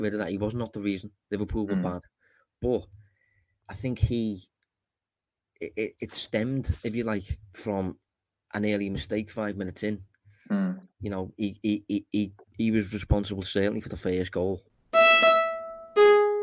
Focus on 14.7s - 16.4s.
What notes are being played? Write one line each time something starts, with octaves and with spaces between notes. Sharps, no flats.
E5
G#4